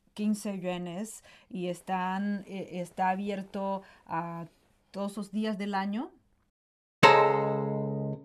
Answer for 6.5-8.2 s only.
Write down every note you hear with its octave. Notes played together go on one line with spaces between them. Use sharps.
C#2 G#3 G#4 A4 C5 A#5